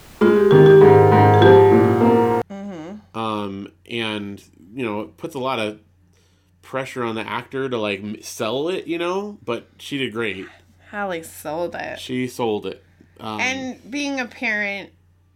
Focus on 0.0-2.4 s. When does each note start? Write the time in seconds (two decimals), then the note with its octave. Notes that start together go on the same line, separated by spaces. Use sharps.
0.21 G#3 F4
0.36 G4
0.51 D#3 G4
0.66 G4
0.81 G#2 G#4
1.12 G#2
1.34 G#4
1.41 F3 G4
1.71 A#2
2.01 A#3